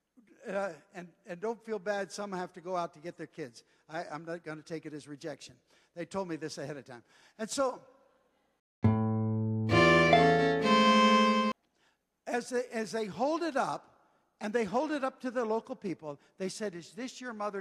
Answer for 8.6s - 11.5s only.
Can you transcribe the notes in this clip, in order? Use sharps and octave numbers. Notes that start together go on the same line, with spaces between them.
A2
E2 F4 D5
C#4 A4 F5
G#3 A3 C5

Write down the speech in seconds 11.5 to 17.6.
as they, as they hold it up, and they hold it up to the local people, they said, Is this your mother